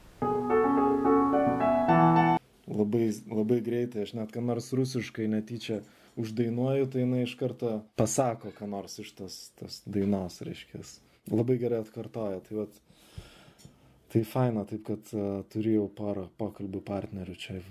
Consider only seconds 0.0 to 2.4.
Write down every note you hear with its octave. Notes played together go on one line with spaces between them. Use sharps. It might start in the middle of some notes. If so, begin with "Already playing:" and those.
B2 G#4
F#4 A4
C#4
G#4
C#4 F#4 A4
D5 F#5
B2
E5 G#5
E3 F#5 A5
F#5 A5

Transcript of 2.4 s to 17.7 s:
Labai, labai greitai, aš net ką nors rusiškai netyčia uždainuoju, tai jinai iš karto pasako, ką nors iš tas, tas dainos, reiškia. Labai gerai atkartoja. Tai vat, Tai faina, taip kad uh, turėjau porą pokalbių partnerių čia